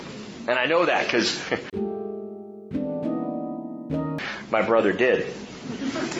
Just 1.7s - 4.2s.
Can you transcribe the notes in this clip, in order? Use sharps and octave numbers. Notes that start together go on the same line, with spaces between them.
G#3 A3 F4 G4 A4
E3 G#3 B3 C4 D4
A#3 B3 C#4 D#4 E4 D#5
D#3 C#4 A#4 D#5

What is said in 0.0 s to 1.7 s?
And I know that because